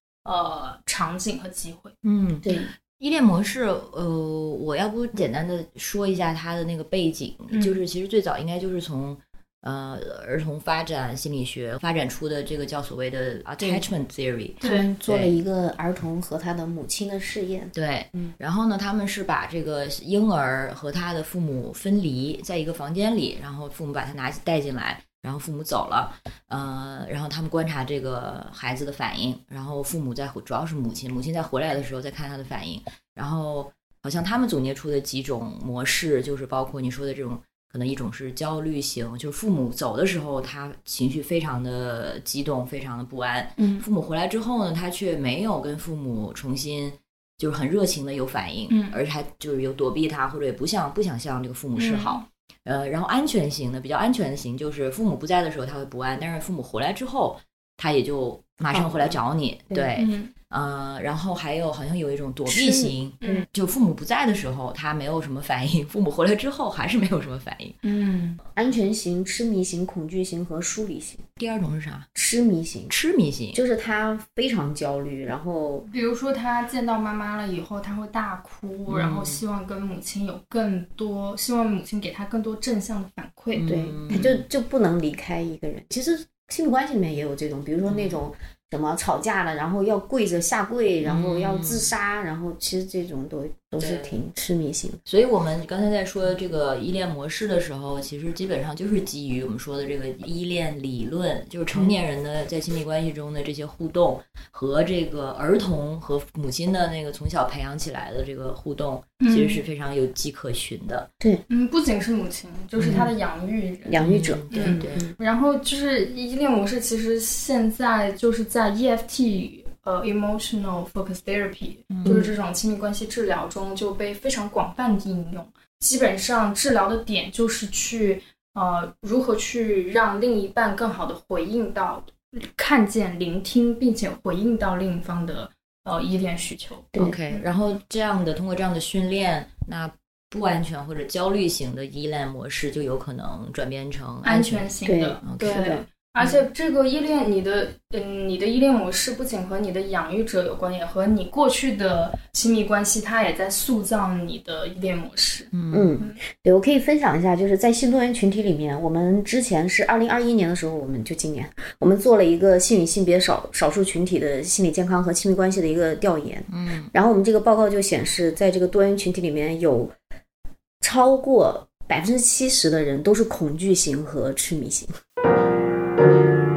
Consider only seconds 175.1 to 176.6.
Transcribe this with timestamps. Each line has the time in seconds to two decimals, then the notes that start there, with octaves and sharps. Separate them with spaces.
175.17 B4
175.24 C2 A#2 F3 A#3 A#4
175.97 F#2 D3 F3 A#4